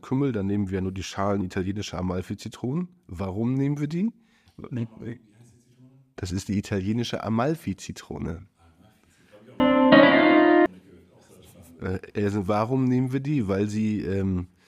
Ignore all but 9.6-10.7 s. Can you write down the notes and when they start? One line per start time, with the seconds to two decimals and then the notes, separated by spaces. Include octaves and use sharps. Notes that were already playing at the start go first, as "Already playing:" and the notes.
Already playing: C4 D4
9.92 C#4 D#4
10.03 D4 E4
10.11 D#4 F4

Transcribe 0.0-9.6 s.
Kümmel, dann nehmen wir nur die Schalen italienischer Amalfi-Zitronen. Warum nehmen wir die? Das ist die italienische Amalfi-Zitrone.